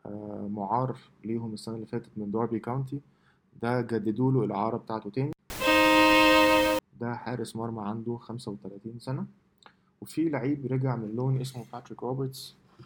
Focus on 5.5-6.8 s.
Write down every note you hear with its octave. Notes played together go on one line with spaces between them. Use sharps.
D#4 C5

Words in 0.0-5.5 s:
معار ليهم السنة اللي فاتت من داربي كاونتي. ده جددوا له الإعارة بتاعته تاني.